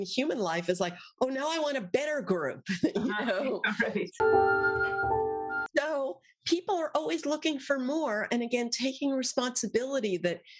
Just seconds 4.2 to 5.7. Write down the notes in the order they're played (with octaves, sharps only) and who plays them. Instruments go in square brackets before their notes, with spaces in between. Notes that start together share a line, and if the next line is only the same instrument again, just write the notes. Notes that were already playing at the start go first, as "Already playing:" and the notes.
Already playing: [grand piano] G4 A4 G5 A5 [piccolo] F6
[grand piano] G4 G5
G5
A4 A5
[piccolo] F6